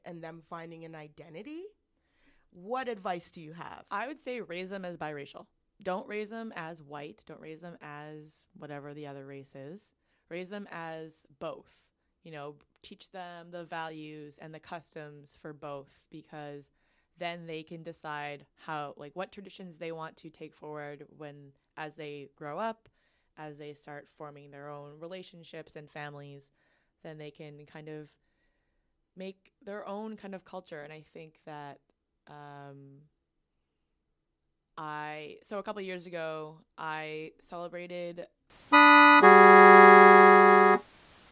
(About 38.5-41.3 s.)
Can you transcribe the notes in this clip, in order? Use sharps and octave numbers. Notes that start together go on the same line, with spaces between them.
D4 B5 D#6
G3 F#4 G#4